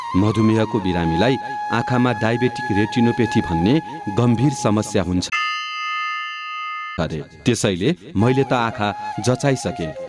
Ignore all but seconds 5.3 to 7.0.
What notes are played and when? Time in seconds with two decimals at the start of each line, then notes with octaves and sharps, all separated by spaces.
5.32 D#6 E6 A6 C7 E7 F7